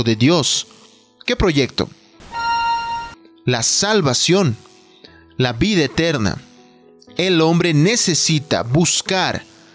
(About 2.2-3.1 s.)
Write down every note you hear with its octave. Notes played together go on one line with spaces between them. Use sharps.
A#5 F6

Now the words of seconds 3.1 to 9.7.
La salvación, la vida eterna. El hombre necesita buscar